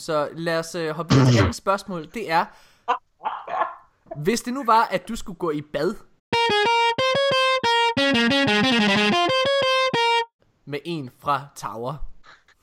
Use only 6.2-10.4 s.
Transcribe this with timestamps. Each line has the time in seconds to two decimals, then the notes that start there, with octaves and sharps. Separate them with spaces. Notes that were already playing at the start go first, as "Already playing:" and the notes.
6.33 A#4
6.50 G#4
6.66 A#4
6.99 C5
7.15 C#5
7.32 C5
7.64 A#4
7.97 C#4
8.14 A#3
8.30 C#4
8.47 G#3
8.63 C4
8.72 A#3
8.80 G#3
8.88 G3
8.96 G#3
9.12 F4
9.29 C5
9.46 C#5
9.63 C5
9.95 A#4